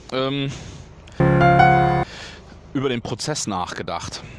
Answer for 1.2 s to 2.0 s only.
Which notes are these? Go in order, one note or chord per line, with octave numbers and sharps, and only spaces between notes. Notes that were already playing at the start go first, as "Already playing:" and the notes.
Already playing: C#2 C#3 F3
F5
F#5